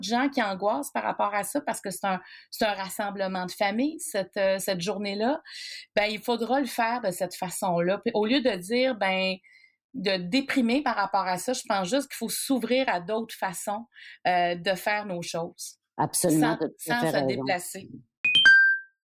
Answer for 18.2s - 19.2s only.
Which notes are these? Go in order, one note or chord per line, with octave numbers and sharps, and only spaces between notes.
D#7
G7
G6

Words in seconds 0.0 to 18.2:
de gens qui angoissent par rapport à ça parce que c'est un, c'est un rassemblement de famille, cette, euh, cette journée-là. Ben, il faudra le faire de cette façon-là. Puis au lieu de dire, ben, de déprimer par rapport à ça, je pense juste qu'il faut s'ouvrir à d'autres façons euh, de faire nos choses. Absolument. Sans, sans se déplacer.